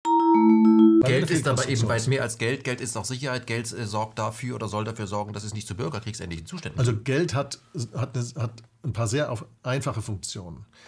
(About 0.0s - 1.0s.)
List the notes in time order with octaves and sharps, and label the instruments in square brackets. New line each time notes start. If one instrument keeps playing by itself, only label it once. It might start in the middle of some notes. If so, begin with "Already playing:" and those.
[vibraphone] E4 A#5
E4
A3
A3
E4
E4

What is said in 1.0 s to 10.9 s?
Geld ist aber eben weit mehr als Geld. Geld ist auch Sicherheit. Geld äh, sorgt dafür oder soll dafür sorgen, dass es nicht zu bürgerkriegsähnlichen Zuständen Also Geld hat, hat, hat ein paar sehr auf, einfache Funktionen.